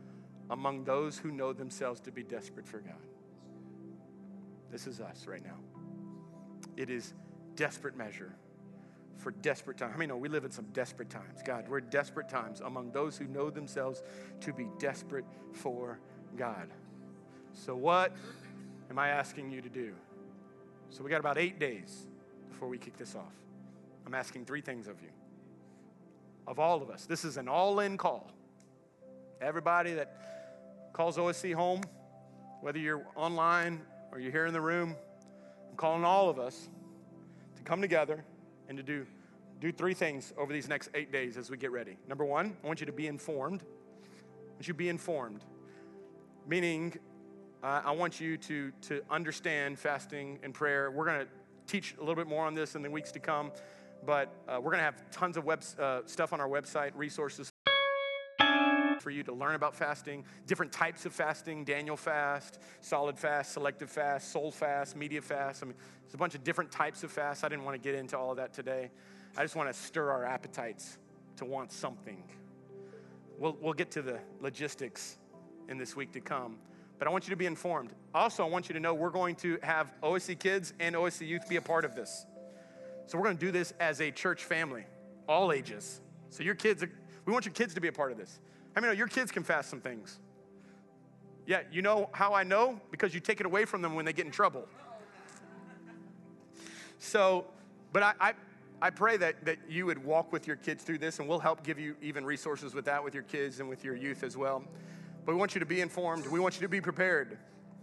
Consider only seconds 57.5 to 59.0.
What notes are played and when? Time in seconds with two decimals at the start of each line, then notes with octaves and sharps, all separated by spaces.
57.67 C#5
58.40 C#4 D4 E5 G#5 A5